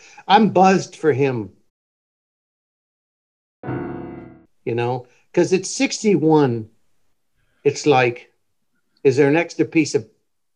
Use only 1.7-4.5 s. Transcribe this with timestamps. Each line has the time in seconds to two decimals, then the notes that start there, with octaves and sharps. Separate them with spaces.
3.63 C2 G2 C#3 F3 G#3 B3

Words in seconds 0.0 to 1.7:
I'm buzzed for him,